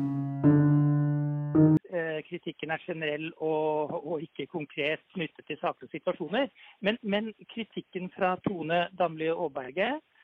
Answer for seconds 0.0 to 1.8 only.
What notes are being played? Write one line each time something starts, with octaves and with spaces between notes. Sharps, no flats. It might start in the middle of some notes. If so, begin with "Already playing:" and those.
Already playing: C#3
D3
D#3